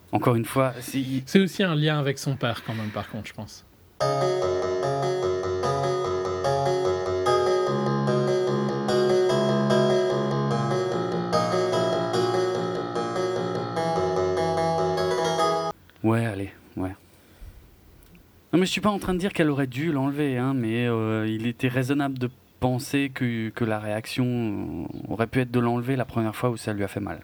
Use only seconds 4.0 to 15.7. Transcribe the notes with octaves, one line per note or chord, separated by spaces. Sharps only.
C#3 D#4
F#3
F#2
F#2
C#3
F#3
F#2
F#2
C#3 B3
F#3
F#2
F#2
C#3 C#4
F#3
F#2
F#2
B2 G#4
F#3
C#2
C#2
B2
F#3
C#2
C#2
B2 F#4
F#3
C#2 E4
C#2
B2 E4
F#3
C#2
C#2
A#2
F#3
A#1
A#1
A#2 D#4
F#3
A#1 E4
A#1
A#2 F#4
F#3
A#1
A#1
A#2
F#3
A#1
A#1
E3
F#2
F#2
E3
E3
F#2
F#2 C#5
B4
E3
A#4
E3 G#4